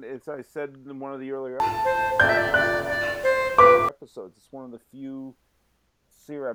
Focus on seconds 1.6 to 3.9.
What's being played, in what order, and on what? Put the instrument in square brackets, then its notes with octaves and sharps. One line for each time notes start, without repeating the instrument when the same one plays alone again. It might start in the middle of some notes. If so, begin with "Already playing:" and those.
Already playing: [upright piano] A5
[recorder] C5
[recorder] D5 [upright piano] G6
[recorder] E5
D5
[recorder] D5 [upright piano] F#6
[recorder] D5
C5
[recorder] B4 [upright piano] D6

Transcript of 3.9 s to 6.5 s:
episodes, it's one of the few series.